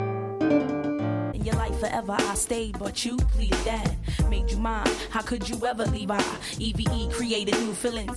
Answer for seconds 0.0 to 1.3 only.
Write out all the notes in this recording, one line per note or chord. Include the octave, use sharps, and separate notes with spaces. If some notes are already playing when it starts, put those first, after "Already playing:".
Already playing: A2 G3 G4
D#2 D3 G3 D#4
D4
C4
D4
D4
A2 F3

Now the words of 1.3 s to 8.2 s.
In your life forever, I stayed, but you pleaded that. Made you mine. How could you ever leave I? EVE created new feelings.